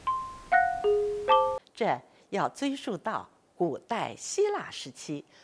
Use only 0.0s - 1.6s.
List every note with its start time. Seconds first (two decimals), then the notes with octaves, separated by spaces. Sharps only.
0.07 C6
0.52 F5 F#5 F#6 A#6
0.84 G#4
1.28 C5 A5 D6 G7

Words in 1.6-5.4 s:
这要追溯到古代希腊时期，